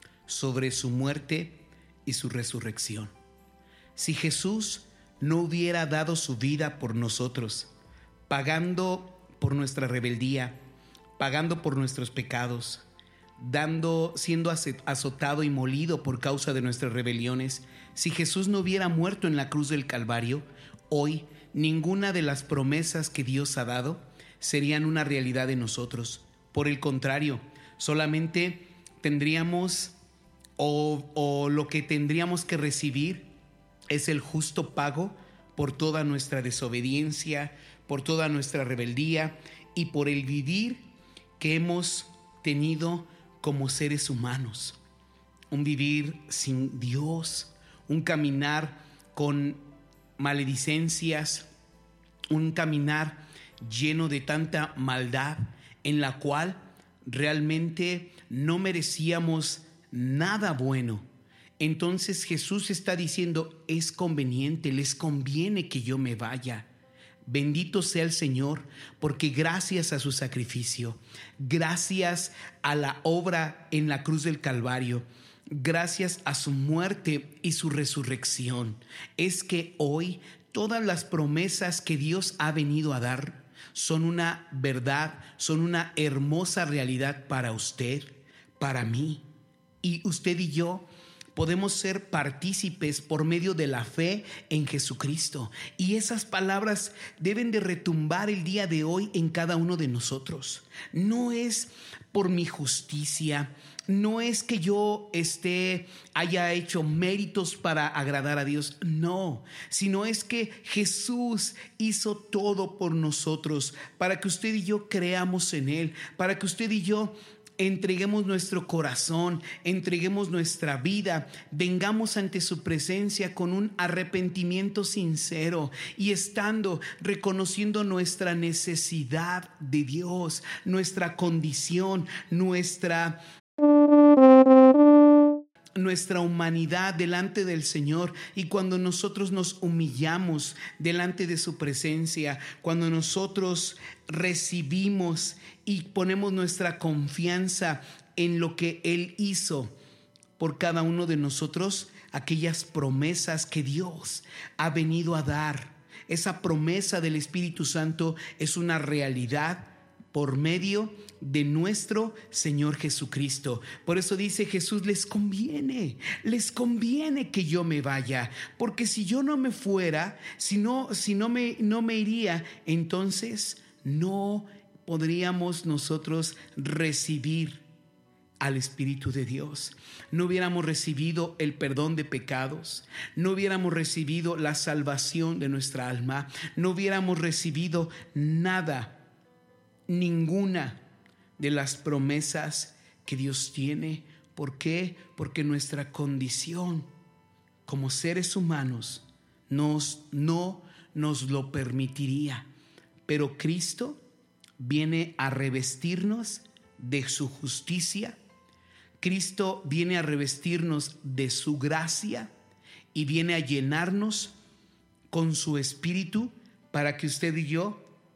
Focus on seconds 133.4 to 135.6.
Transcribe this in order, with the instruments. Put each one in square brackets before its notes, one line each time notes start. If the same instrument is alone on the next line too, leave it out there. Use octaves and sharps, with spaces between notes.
[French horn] D4
D4
C4
C4
D4